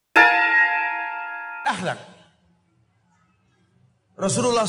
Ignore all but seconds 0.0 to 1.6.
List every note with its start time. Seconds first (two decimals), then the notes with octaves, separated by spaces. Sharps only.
0.16 A#4 F5 G#5 A5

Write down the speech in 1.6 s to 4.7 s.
akhlak. Rasulullah